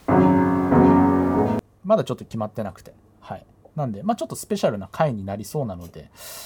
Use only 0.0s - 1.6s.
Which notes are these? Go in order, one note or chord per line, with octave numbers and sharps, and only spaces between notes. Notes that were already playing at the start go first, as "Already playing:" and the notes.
G#1 F#2 C#3 F#3
F#1 E2 C#3 F#3
A2 G#3 B3 D#4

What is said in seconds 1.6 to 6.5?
まだちょっと決まってなくて、はい。なんで、まあちょっとスペシャルな回になりそうなので、